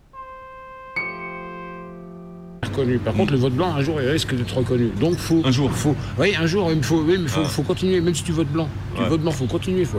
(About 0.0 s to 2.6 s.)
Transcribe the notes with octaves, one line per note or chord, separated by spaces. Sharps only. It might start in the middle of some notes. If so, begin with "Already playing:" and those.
C5
F3 A3 G4 C#7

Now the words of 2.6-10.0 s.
reconnue. Par contre, le vote blanc, un jour, il risque d'être reconnu. Donc, faut. Un jour. Faut, oui, un jour, il faut, faut, Ah. faut continuer, même si tu votes blanc. Tu Ouais. votes blanc, faut continuer, faut